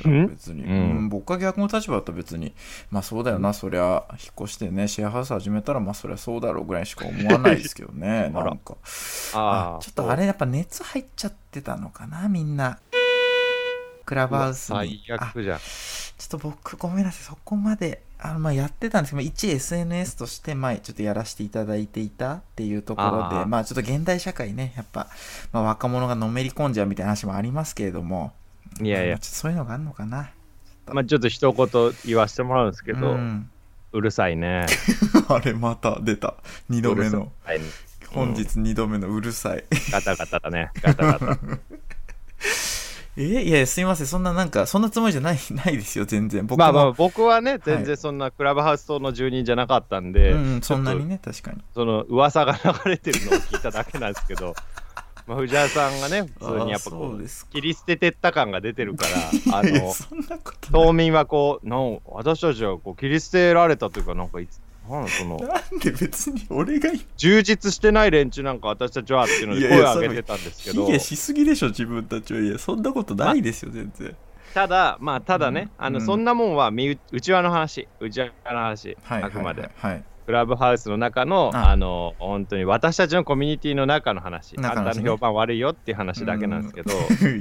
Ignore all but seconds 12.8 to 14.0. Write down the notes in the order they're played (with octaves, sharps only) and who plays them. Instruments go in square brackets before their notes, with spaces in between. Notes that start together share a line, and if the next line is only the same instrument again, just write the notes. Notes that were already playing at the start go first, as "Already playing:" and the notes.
[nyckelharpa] B4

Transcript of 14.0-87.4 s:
クラブハウスに。最悪じゃん。ちょっと僕ごめんなさい。そこまであのまあやってたんですけど一 SNS として前ちょっとやらせていただいていたっていうところであー。まあちょっと現代社会ねやっぱ、まあ、若者がのめり込んじゃうみたいな話もありますけれどもいやいや。まあちょっとそういうのがあるのかな。まあちょっと一言言わせてもらうんですけど、ううんるさいね。あれまた出た。2度目の。本日2度目のうるさい。ガタガタだね。ガタガタ。えいやすいません。そんななんかそんなつもりじゃない ないですよ全然。僕も。まあまあ僕はね、全はい。然そんなクラブハウス島の住人じゃなかったんで、うんうん、そんなにね確かに。とその噂が流れてるのを聞いただけなんですけど、まあ藤原さんがね、普通にやっぱこう、切り捨ててった感が出てるから、あの、島民はこう、なん私たちはこう切り捨てられたというか、なんかいつ、なんその、なんで別に俺が充実してない連中なんか私たちはっていうのでいやいや声を上げてたんですけど。卑、下しすぎでしょ自分たちは。いやそんなことないですよ全然。ただ、まあ、ただね、うんあの、そんなもんは身内内輪の話、内輪の話、はいあくまで。はいはい。クラブハウスの中の、ああの、本当に私たちのコミュニティの中の話、あんたの評判悪いよっていう話だけなんですけど、うん。